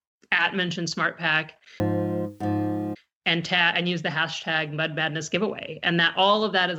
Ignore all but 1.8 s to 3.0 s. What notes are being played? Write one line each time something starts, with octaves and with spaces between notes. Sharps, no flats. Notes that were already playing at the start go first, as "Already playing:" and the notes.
Already playing: G#2 F3
G#2 F3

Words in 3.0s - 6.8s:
and tag and use the hashtag mud madness giveaway and that all of that is